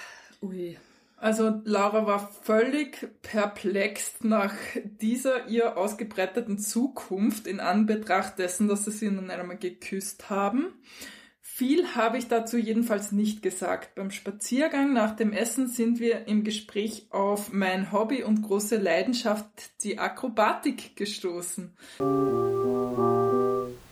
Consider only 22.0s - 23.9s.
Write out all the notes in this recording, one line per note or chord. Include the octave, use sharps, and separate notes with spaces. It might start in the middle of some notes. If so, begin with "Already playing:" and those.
Already playing: C#3 G4
A#2
B2
F#4
A#2 G4
B2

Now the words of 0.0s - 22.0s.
ui. Also Laura war völlig perplex nach dieser ihr ausgebreiteten Zukunft in Anbetracht dessen, dass sie sie noch einmal geküsst haben. Viel habe ich dazu jedenfalls nicht gesagt. Beim Spaziergang nach dem Essen sind wir im Gespräch auf mein Hobby und große Leidenschaft, die Akrobatik, gestoßen.